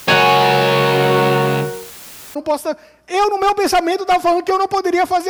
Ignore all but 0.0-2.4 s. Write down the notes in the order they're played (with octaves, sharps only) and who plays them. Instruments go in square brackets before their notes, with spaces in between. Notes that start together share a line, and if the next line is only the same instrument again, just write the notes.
[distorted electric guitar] C#2 C#5 [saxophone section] F#3 F#4 A#4 [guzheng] F#5 G#5